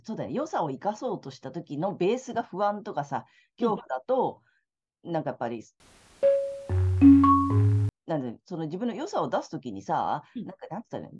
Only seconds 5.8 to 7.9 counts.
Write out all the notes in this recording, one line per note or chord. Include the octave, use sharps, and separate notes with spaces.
C#5
F#2
C#4
C#6
G#2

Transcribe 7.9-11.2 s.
なんで、その自分の良さを出すときにさ、うんなんか、なんつったらいいの？